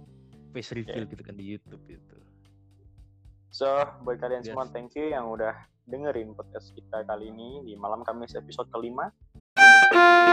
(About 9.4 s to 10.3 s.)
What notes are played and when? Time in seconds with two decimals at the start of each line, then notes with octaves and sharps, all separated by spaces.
9.58 G5
9.93 F4